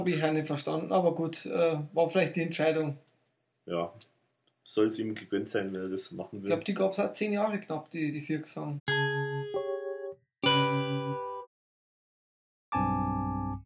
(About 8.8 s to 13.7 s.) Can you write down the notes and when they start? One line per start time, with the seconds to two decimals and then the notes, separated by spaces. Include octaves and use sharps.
8.88 C#3 G#4 A5
9.54 G4 C#5
10.44 C#3 C#4 G4 B4
12.72 B1 G2 C4 G#5 A5 D6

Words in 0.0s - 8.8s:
Habe ich auch nicht verstanden, aber gut, äh, war vielleicht die Entscheidung. ja, soll es ihm gegönnt sein, wenn er das machen Ich will. glaube, die gab es auch zehn Jahre knapp, die, die vier